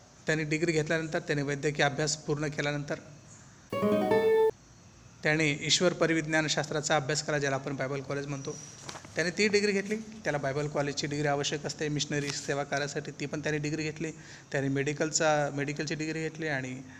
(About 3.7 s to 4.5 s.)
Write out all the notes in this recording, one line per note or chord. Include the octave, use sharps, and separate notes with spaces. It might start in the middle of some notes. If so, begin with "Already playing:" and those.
C#5
G#3
D#4
F#4
A4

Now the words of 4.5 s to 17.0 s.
त्याने ईश्वर परिविज्ञानशास्त्राचा अभ्यास केला ज्याला आपण बायबल कॉलेज म्हणतो. त्याने ती डिग्री घेतली. त्याला बायबल कॉलेजची डिग्री आवश्यक असते. मिशनरी सेवा कार्यासाठी ती पण त्याने डिग्री घेतली. त्याने मेडिकलचा मेडिकलची डिग्री घेतली आणि